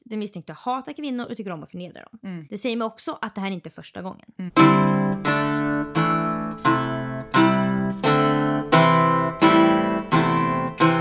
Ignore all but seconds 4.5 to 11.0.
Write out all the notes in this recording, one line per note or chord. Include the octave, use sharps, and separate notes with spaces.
D3 G3 C4 E4
D3 A3 D4
A2 E3 A3 D4
C3 A3 E4
C3 G3 E4
D3 A3 C4
C3 E3 C4 E4
A2 E3 G3 C4 E4
E2 C3 A3 C4 E4
C3 E3 C4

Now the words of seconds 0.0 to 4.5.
Den misstänkte hatar kvinnor och tycker om att förnedra dem. Det säger mig också att det här inte är första gången.